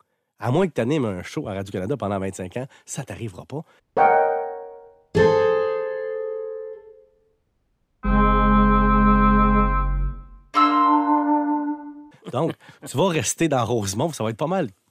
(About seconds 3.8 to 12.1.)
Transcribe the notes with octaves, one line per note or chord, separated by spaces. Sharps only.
A#4 C#5 D#5 F#5 G5
G#4 A4 C5
F#1 G#3 C4
A#3 D4 C6 E6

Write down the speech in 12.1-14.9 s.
Donc, tu vas rester dans Rosemont, ça va être pas mal